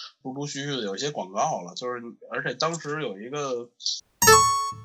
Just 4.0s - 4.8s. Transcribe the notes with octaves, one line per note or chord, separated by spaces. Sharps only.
A#5
A4
C#6